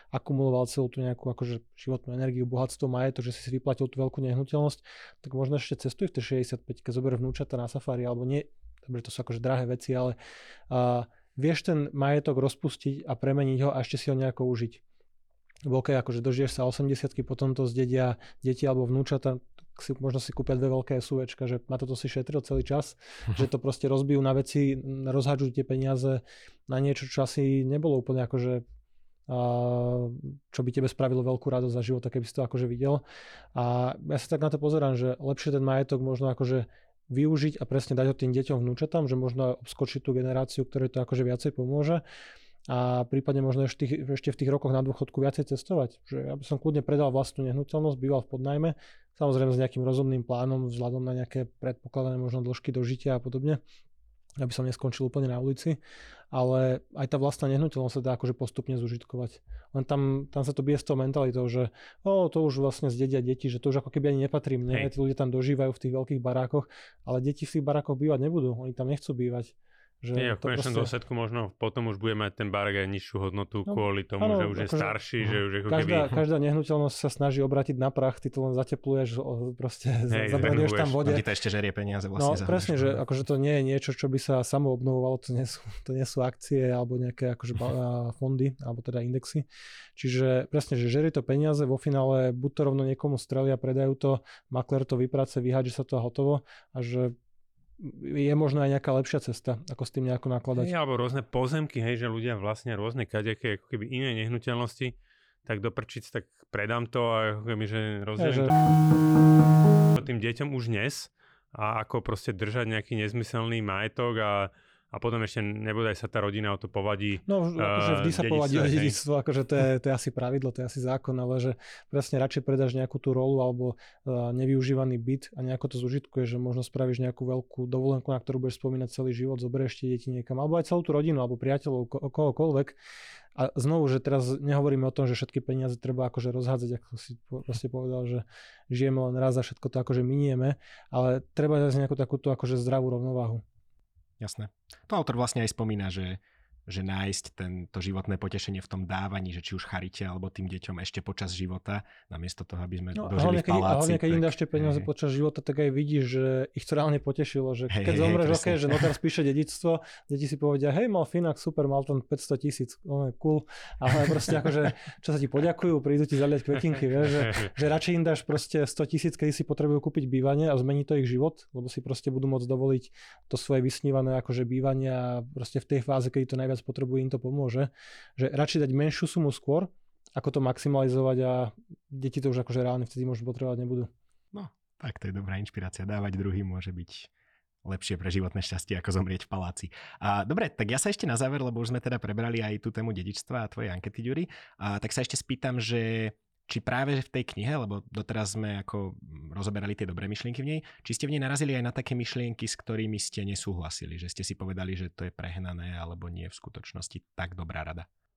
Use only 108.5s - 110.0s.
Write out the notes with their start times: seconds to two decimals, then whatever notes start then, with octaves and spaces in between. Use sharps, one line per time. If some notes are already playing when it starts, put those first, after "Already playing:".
Already playing: D#3 F#5
108.66 D#3
108.91 D#3
109.15 D#3
109.39 D#3
109.64 G#3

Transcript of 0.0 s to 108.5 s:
akumuloval celú tú nejakú akože životnú energiu, bohatstvo, to, že si vyplatil tú veľkú nehnuteľnosť, tak možno ešte cestuj v tej 65 keď zober vnúčata na safari, alebo nie, dobre, to sú akože drahé veci, ale uh, vieš ten majetok rozpustiť a premeniť ho a ešte si ho nejako užiť veľké, akože dožiješ sa 80 potom to zdedia deti alebo vnúčata, si, možno si kúpia dve veľké SUVčka, že na toto si šetril celý čas, uh-huh. že to proste rozbijú na veci, rozhádžu tie peniaze na niečo, čo asi nebolo úplne akože a čo by tebe spravilo veľkú radosť za života, keby si to akože videl. A ja sa tak na to pozerám, že lepšie ten majetok možno akože využiť a presne dať ho tým deťom vnúčatám, že možno obskočiť tú generáciu, ktoré to akože viacej pomôže a prípadne možno ešte, tých, ešte v tých rokoch na dôchodku viacej cestovať. Že ja by som kľudne predal vlastnú nehnuteľnosť, býval v podnajme, samozrejme s nejakým rozumným plánom, vzhľadom na nejaké predpokladané možno dĺžky dožitia a podobne aby som neskončil úplne na ulici, ale aj tá vlastná nehnuteľnosť sa dá akože postupne zužitkovať. Len tam, tam sa to bije s tou mentalitou, že o, to už vlastne zdedia deti, že to už ako keby ani nepatrí mne, tí ľudia tam dožívajú v tých veľkých barákoch, ale deti v tých barákoch bývať nebudú, oni tam nechcú bývať Že Nie, v konečnom proste... dôsledku možno potom už bude mať ten barek aj nižšiu hodnotu no, kvôli tomu, ano, že už je akože, starší, že už ako každá, keby... Každá nehnuteľnosť sa snaží obratiť na prach, ty to len zatepluješ, proste hey, zabranuješ tam vode. Ti to ešte žerie peniaze vlastne. No presne, že akože to nie je niečo, čo by sa samo obnovovalo, to nie sú, to nie sú akcie alebo nejaké akože fondy, alebo teda indexy. Čiže presne, že žerie to peniaze, vo finále buď to rovno niekomu strelia, predajú to, makler to vyprace, vyhádže sa to a hotovo a že je možno aj nejaká lepšia cesta, ako s tým nejako nakladať. Hej, alebo rôzne pozemky, hej, že ľudia vlastne rôzne kadejaké, ako keby iné nehnuteľnosti, tak doprčiť, tak predám to a ako keby, že rozdelím ja, že...